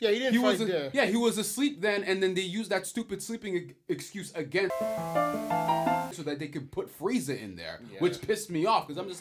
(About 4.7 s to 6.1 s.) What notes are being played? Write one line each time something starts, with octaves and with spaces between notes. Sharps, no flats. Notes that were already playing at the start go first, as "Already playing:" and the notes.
Already playing: C5 E5
A3
E3
D4 D5 F5
A3
E3 F5 A5
E4 G5 A#5
C4 F5 A5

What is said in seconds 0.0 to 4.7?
Yeah, he didn't was fight a- there. Yeah, he was asleep then, and then they used that stupid sleeping e- excuse again